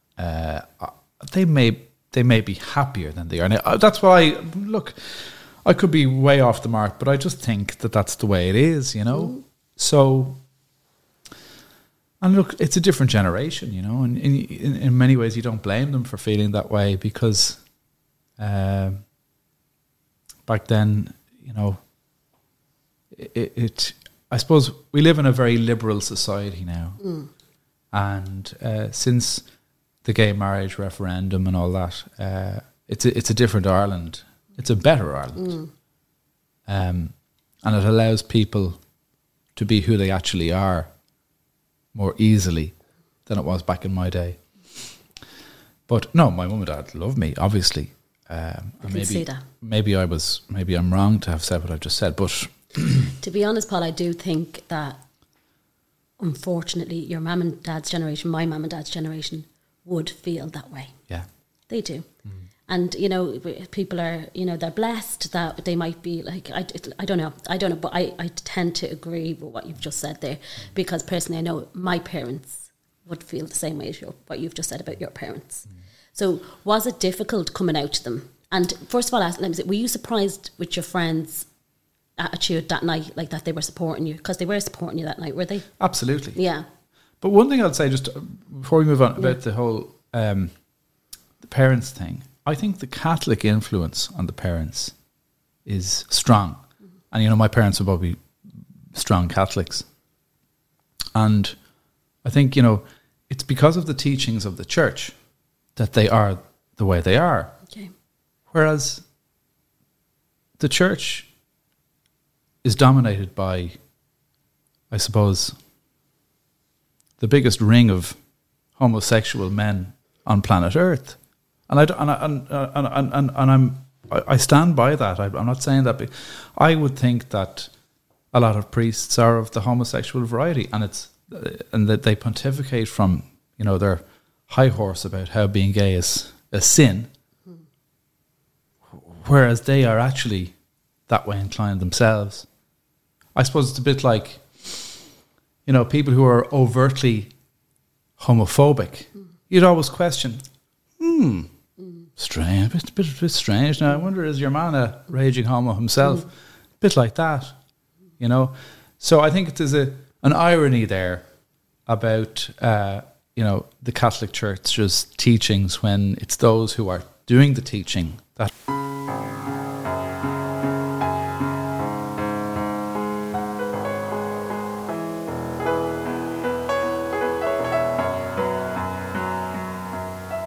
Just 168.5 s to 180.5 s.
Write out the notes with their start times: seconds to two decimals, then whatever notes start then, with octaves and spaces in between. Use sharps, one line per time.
168.68 C#3 B5
169.08 G#1
169.47 C#3
169.85 F#2
170.23 C#3
170.63 C#3
171.01 F#2 G#5
171.40 C#3
171.79 G#2
172.18 G#2
172.56 G#2
172.95 G#3
173.33 G#2 F#5
173.59 B4
173.73 G#1
173.85 C#5
174.12 G#3
174.50 G#3
174.89 E3
175.28 E1
175.60 G#4
175.66 E3 B4
176.05 E2
176.43 E2 B4
176.69 C#5
176.82 E2
177.13 G#4
177.21 E2 B4
177.41 E5
177.47 C#5
177.59 E1
177.64 C#5
177.72 E5
177.98 F#2 C#5
178.37 F#3 B4
178.76 F#2
179.15 F#3
179.54 F#3
179.93 F#2
180.31 E5